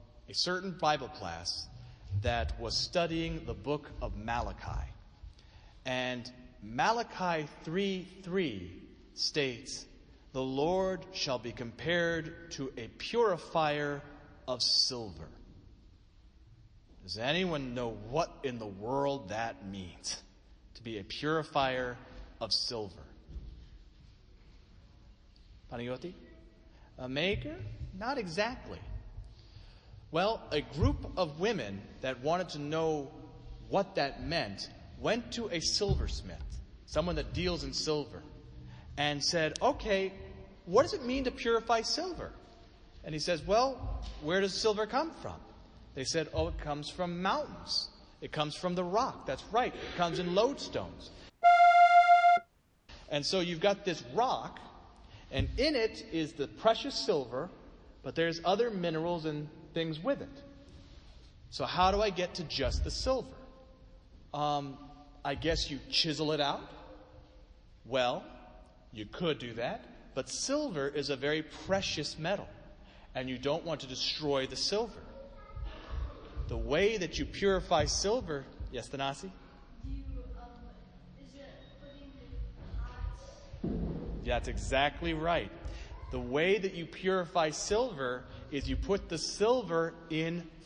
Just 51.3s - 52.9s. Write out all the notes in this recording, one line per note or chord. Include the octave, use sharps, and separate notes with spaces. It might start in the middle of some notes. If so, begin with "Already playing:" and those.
F5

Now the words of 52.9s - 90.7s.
And so you've got this rock, and in it is the precious silver, but there's other minerals and things with it. So how do I get to just the silver? Um, I guess you chisel it out. Well, you could do that, but silver is a very precious metal, and you don't want to destroy the silver. The way that you purify silver, yes, Thanasi? Um, That's exactly right. The way that you purify silver is you put the silver in